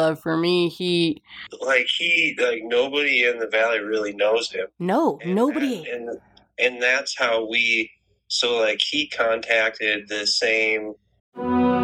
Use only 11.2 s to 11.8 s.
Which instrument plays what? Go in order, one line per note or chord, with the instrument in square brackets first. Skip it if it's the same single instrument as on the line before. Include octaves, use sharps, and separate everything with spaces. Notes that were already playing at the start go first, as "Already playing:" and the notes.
[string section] F2 D#3 F#3 B3